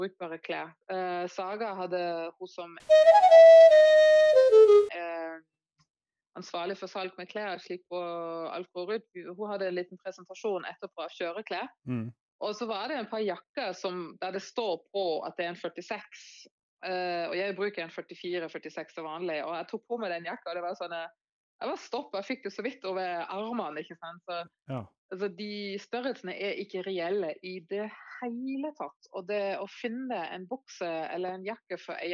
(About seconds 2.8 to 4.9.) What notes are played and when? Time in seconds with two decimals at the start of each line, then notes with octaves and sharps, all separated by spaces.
2.90 D#5
3.05 E5
3.13 G#5
3.21 F#5
3.30 E5
3.70 D#5
4.35 C5
4.51 A4
4.67 G#4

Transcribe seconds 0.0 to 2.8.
brukbare klær. Eh, Saga hadde hun som